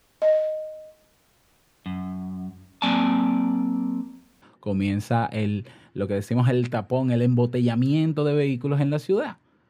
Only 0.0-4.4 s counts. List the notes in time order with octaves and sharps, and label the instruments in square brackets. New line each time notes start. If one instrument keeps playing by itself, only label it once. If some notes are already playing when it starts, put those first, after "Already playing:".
[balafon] D#5
[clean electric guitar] F#2
F#3 A#3 C4 D5 G#5 A5